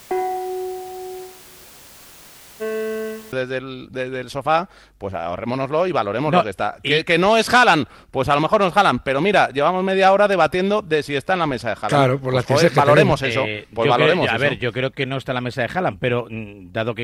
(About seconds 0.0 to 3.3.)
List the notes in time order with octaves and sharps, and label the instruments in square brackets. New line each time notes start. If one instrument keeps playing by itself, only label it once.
[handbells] F#4 F#5
[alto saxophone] A3